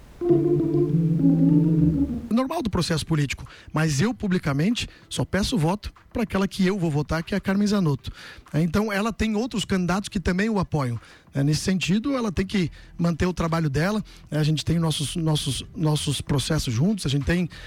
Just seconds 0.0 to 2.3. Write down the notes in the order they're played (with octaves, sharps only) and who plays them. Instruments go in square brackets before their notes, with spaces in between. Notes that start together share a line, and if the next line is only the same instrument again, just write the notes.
[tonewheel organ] F4
D3 E4
F4
D3 E4
F4
E3
E3 C#4
C4
C#4
D3 D4
D#4
D2 D4
C#4
A#3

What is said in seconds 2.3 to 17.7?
normal do processo político. Mas eu publicamente só peço voto para aquela que eu vou votar, que é a Carmen Zanotto. Então ela tem outros candidatos que também o apoiam. É, nesse sentido, ela tem que manter o trabalho dela. É, a gente tem nossos, nossos, nossos processos juntos, a gente tem